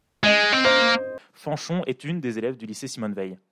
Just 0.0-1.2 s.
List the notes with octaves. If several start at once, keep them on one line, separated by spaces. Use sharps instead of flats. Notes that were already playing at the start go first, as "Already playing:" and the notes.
G#3 D#5
C4
A#3 C5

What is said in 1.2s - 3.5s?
Fanchon est une des élèves du lycée Simone Veil.